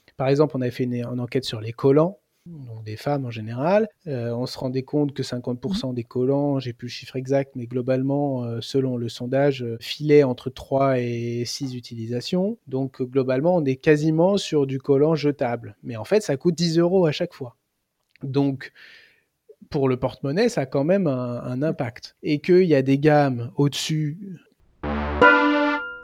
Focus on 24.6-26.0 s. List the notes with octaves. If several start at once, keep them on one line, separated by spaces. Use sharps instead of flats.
D2
D4 B4 F6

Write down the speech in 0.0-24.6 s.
Par exemple, on a fait une, une enquête sur les collants donc des femmes en général. Euh, on se rendait compte que 50% des collants, j'ai plus le chiffre exact, mais globalement, euh, selon le sondage, euh, filaient entre 3 et 6 utilisations. Donc globalement, on est quasiment sur du collant jetable. Mais en fait, ça coûte 10 euros à chaque fois. Donc pour le porte-monnaie, ça a quand même un, un impact. Et qu'il y a des gammes au-dessus